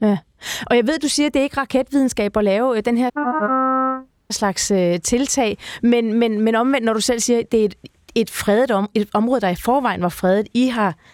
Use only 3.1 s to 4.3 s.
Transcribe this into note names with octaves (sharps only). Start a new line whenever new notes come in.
D4
B3
D#4
G#3
C4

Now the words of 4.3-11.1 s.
slags øh, tiltag, men, men, men omvendt, når du selv siger, at det er et, et fredet om, et område, der i forvejen var fredet, I har